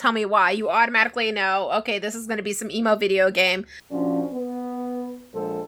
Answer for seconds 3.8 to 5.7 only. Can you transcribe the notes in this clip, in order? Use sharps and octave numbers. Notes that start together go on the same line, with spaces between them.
A#1 F3 C#4 D4 F#4
B3
A#1 A#2 G#3 A4 C5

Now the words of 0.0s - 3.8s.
Tell me why. You automatically know. Okay, this is going to be some emo video game.